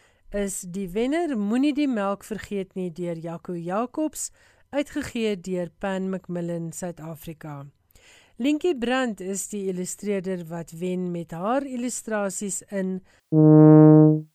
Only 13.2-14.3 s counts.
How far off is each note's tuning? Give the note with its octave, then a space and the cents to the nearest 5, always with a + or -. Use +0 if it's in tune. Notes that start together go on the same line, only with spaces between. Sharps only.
D#3 -20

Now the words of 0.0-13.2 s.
is die wenner Moenie die melk vergeet nie deur Jaco Jacobs, uitgegee deur Pan Macmillan Suid-Afrika. Linkie Brandt is die illustreerder wat wen met haar illustrasies in